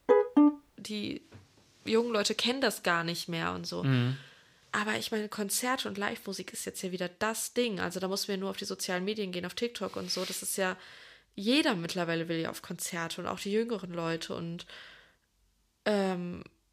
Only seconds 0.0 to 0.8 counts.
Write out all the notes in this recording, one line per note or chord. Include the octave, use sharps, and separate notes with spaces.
G#4 B4
D4